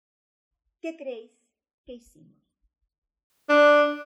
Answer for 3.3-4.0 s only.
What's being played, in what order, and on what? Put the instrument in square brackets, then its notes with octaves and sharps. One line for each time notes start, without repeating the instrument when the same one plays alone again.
[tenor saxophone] D4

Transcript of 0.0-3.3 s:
¿Qué creéis que hicimos?